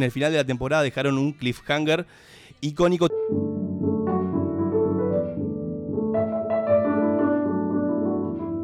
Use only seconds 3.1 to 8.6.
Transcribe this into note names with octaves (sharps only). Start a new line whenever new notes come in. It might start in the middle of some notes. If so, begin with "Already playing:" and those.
Already playing: A4
D3 A3
F#2
D3 A3
F#2 F#4
D3 F#3 E4
F#2 E4
A4
D3 F#3 A4
B4
E2 D5
D3 A3
E2
D3 A3
A2 E5
E5
A3
E5
A2 D5
D4
A3
E4
B2 D4
F#3 A3 D4
B2 D4
E4
F#3 A3
F#4
E2 E4
E4
E3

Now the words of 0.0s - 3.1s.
el final de la temporada dejaron un cliffhanger icónico